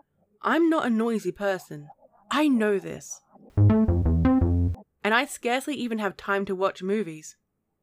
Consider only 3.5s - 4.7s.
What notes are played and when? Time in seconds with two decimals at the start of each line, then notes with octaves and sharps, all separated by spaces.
3.57 G#2
3.70 A3
3.88 F2
4.06 E2
4.25 C4
4.41 F2